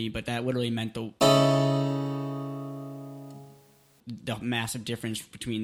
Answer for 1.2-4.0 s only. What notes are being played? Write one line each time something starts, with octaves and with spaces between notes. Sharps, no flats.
C#3 C#4 D#4 E4 A4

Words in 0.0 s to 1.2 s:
me. But that literally meant the